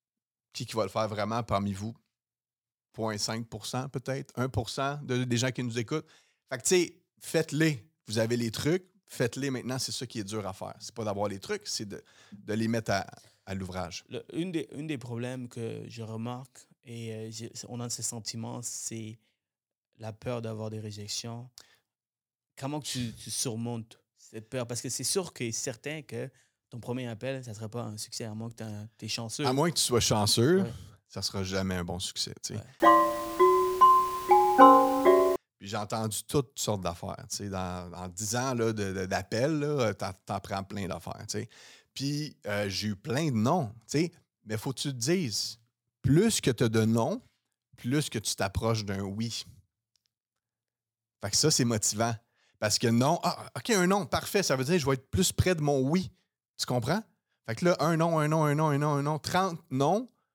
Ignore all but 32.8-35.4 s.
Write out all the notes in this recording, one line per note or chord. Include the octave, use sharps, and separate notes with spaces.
E4 D5 F5 C6 D6
F#4
C6
F#4 G#5
C#4 A#4 C5 G#5 C6 E6
F#4 G4 D5 E5